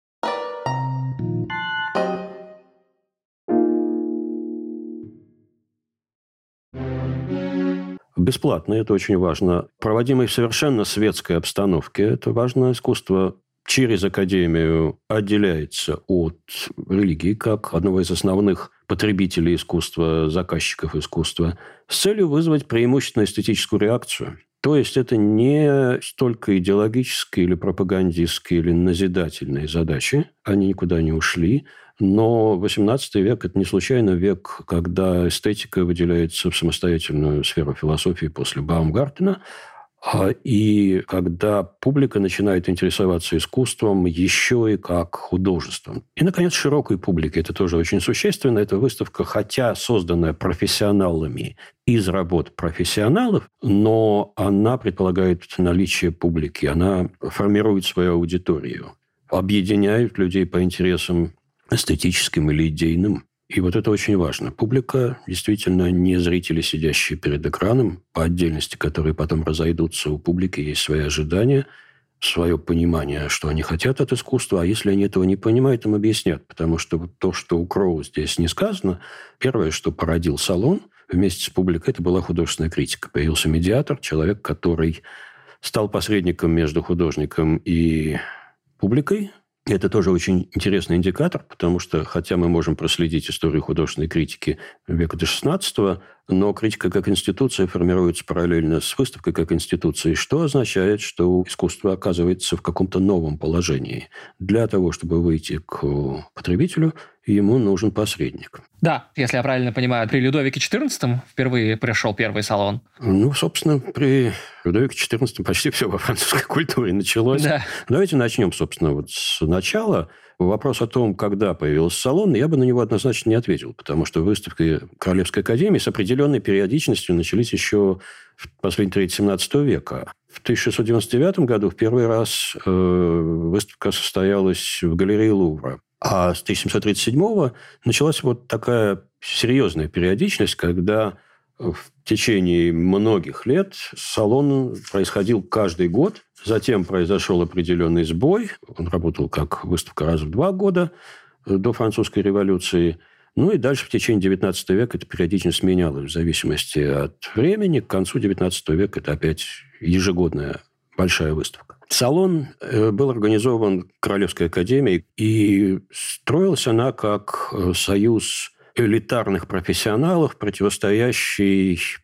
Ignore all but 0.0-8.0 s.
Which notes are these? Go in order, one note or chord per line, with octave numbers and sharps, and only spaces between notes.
A#4 B4 D5
C3 A#5
A#2 D#3 F3
A5 C6 F#6
F#3 C4 G4 D#5
A#3 D#4 F4 G#4
E2 C3
F#3 C#4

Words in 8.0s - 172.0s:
Бесплатной, это очень важно. Проводимой в совершенно светской обстановке. Это важно. Искусство через академию отделяется от религии как одного из основных потребителей искусства, заказчиков искусства, с целью вызвать преимущественно эстетическую реакцию– то есть это не столько идеологические или пропагандистские или назидательные задачи, они никуда не ушли, но XVIII век– это не случайно век, когда эстетика выделяется в самостоятельную сферу философии после Баумгартена, и когда публика начинает интересоваться искусством еще и как художеством. И, наконец, широкой публике. Это тоже очень существенно. Эта выставка, хотя созданная профессионалами из работ профессионалов, но она предполагает наличие публики. Она формирует свою аудиторию, объединяет людей по интересам эстетическим или идейным. И вот это очень важно. Публика действительно не зрители, сидящие перед экраном, по отдельности, которые потом разойдутся. У публики есть свои ожидания, свое понимание, что они хотят от искусства, а если они этого не понимают, им объяснят. Потому что то, что у Кроу здесь не сказано, первое, что породил салон, вместе с публикой, это была художественная критика. Появился медиатор, человек, который стал посредником между художником и публикой, это тоже очень интересный индикатор, потому что, хотя мы можем проследить историю художественной критики века до XVI, но критика как институция формируется параллельно с выставкой как институцией, что означает, что искусство оказывается в каком-то новом положении. Для того, чтобы выйти к потребителю, ему нужен посредник. Да, если я правильно понимаю, при Людовике XIV впервые пришел первый салон. Ну, собственно, при Людовике XIV почти все во французской культуре началось. Да. Давайте начнем, собственно, вот с начала. Вопрос о том, когда появился салон, я бы на него однозначно не ответил, потому что выставки Королевской академии с определенной периодичностью начались еще в последней трети 17 века. В 1699 году в первый раз э, выставка состоялась в галерее Лувра. А с 1737 началась вот такая серьезная периодичность, когда в течение многих лет салон происходил каждый год. Затем произошел определенный сбой. Он работал как выставка раз в два года до французской революции. Ну и дальше в течение XIX века эта периодичность менялась в зависимости от времени. К концу XIX века это опять ежегодная большая выставка. Салон э, был организован Королевской академией, и строилась она как э, союз элитарных профессионалов, противостоящий